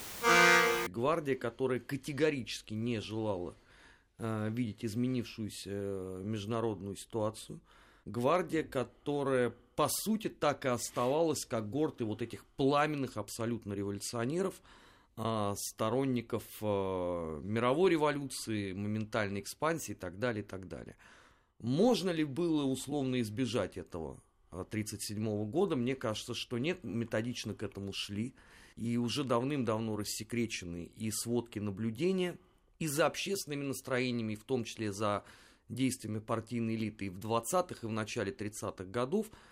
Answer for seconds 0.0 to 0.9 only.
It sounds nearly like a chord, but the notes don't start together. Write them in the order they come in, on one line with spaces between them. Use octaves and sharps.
A#3 B3 F3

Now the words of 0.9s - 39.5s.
Гвардия, которая категорически не желала э, видеть изменившуюся международную ситуацию. Гвардия, которая, по сути, так и оставалась когортой вот этих пламенных абсолютно революционеров– а, сторонников а, мировой революции, моментальной экспансии и так далее, и так далее. Можно ли было условно избежать этого 1937 года? Мне кажется, что нет, методично к этому шли. И уже давным-давно рассекречены и сводки наблюдения, и за общественными настроениями, в том числе за действиями партийной элиты и в 20-х, и в начале 30-х годов,